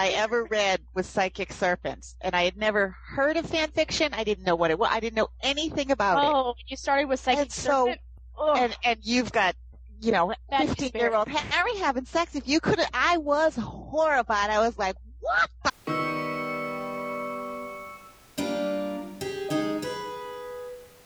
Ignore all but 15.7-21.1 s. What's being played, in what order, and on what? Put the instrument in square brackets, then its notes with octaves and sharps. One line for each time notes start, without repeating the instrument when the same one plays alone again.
[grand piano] D#3 [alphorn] G3 [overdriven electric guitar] B3 [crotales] C#6 E6 C#7
[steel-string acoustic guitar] G3 A#3 D4 F4 A#4
G4 G#4
G#3 D#4 G#4
G#4 B4